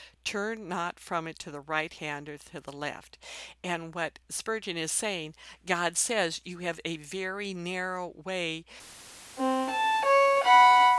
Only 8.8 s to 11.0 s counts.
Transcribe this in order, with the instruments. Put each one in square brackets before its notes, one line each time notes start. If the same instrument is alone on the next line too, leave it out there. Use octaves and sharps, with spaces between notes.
[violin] C4
A5
C#5
F#5 B5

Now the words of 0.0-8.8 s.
turn not from it to the right hand or to the left. And what Spurgeon is saying, God says you have a very narrow way